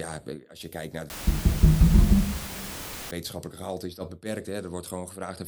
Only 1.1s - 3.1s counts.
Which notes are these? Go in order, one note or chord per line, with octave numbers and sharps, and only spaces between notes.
D#3
E3
D#3
E3
F#3
F3
G3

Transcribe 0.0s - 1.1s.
ja, als je kijkt naar het